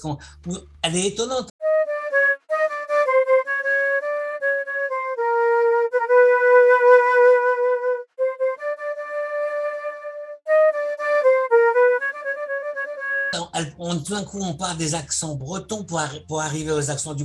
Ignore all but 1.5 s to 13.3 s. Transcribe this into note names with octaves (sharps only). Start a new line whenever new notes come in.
D#5
D5
C#5
D#5
D5
D5
C5
C5
C#5
C#5
D5
C#5
C#5
C5
A#4
B4
A#4
B4
C5
C5
D5
D5
D5
D#5
D5
D5
C5
A#4
B4
C#5
D5
C#5
D5
C#5
D5
C#5
D5
C#5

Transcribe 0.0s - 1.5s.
qu'on, elle est étonnante.